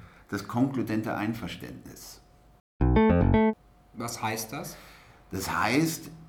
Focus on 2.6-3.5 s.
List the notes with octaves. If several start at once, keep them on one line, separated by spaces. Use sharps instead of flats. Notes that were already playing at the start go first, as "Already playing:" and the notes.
B1
A3
F2
F#1
A3